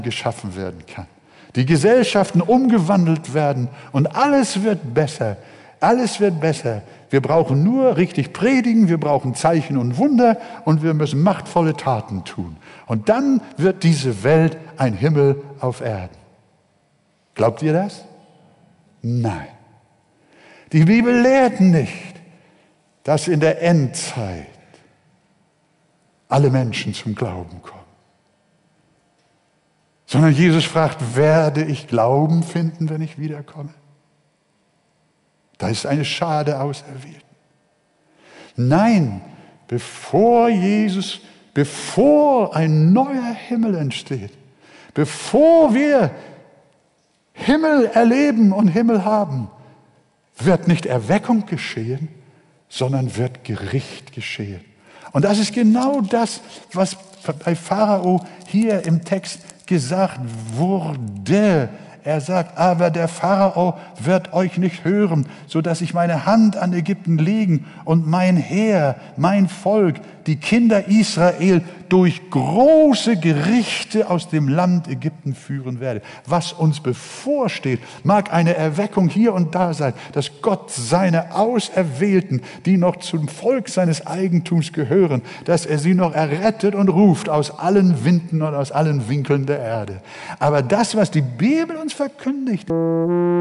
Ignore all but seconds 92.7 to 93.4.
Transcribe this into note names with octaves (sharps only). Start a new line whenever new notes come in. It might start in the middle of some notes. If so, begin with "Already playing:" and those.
Already playing: E3
F3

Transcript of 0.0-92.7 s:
geschaffen werden kann. Die Gesellschaften umgewandelt werden und alles wird besser. Alles wird besser. Wir brauchen nur richtig predigen, wir brauchen Zeichen und Wunder und wir müssen machtvolle Taten tun. Und dann wird diese Welt ein Himmel auf Erden. Glaubt ihr das? Nein. Die Bibel lehrt nicht, dass in der Endzeit alle Menschen zum Glauben kommen. Sondern Jesus fragt, werde ich Glauben finden, wenn ich wiederkomme? Da ist eine Schade auserwählt. Nein, bevor Jesus, bevor ein neuer Himmel entsteht, bevor wir Himmel erleben und Himmel haben, wird nicht Erweckung geschehen, sondern wird Gericht geschehen. Und das ist genau das, was bei Pharao hier im Text gesagt wurde. Er sagt, aber der Pharao wird euch nicht hören, so dass ich meine Hand an Ägypten legen und mein Heer, mein Volk, die Kinder Israel durch große Gerichte aus dem Land Ägypten führen werde. Was uns bevorsteht, mag eine Erweckung hier und da sein, dass Gott seine Auserwählten, die noch zum Volk seines Eigentums gehören, dass er sie noch errettet und ruft aus allen Winden und aus allen Winkeln der Erde. Aber das, was die Bibel uns verkündigt,